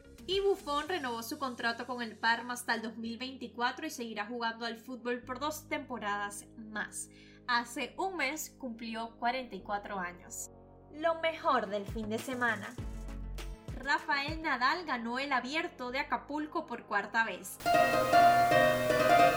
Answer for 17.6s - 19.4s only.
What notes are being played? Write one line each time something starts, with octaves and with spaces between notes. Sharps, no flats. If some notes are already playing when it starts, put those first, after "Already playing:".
F5
B2 C5 D#5
C5 D#5
B2 D5 F5
B2 C5 D#5
B2 B4 D5
C5 D#5
D5 F5
C5 D#5